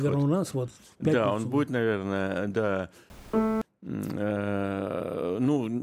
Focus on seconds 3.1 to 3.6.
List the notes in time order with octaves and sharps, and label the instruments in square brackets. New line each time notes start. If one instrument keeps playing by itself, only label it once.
[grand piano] A3